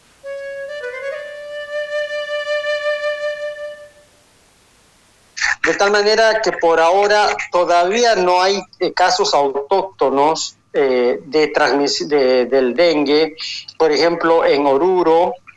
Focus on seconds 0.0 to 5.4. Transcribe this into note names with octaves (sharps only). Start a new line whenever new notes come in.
C#5
D5
B4
C5
C#5
D#5
D5